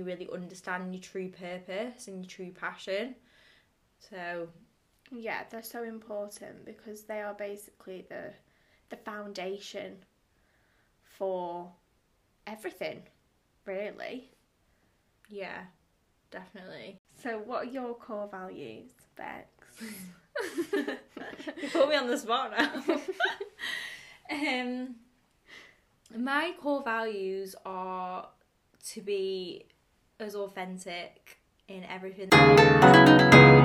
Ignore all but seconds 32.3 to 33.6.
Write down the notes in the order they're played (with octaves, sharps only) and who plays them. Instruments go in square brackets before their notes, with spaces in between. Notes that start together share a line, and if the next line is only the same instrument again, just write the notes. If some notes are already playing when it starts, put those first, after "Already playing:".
[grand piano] D#2 C#3 G#3 [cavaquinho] G#4
[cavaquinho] A4
[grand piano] C#3 F#3 B3 [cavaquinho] F#4
[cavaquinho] E4
D#4
E4
[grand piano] C#2 C#3 E3 B3 D#4 [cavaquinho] G#4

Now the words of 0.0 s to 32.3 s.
really understand your true purpose and your true passion. So yeah, they're so important because they are basically the the foundation for everything, really. Yeah definitely. So, what are your core values, Becs? you put me on the spot now. um, my core values are to be as authentic in everything